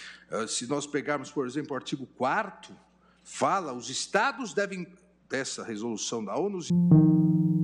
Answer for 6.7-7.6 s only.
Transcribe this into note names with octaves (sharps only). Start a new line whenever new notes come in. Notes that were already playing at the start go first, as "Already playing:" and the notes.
Already playing: F3
D#3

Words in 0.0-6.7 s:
Eh, se nós pegarmos, por exemplo, o artigo 4 fala, os estados devem, dessa resolução da ONU, os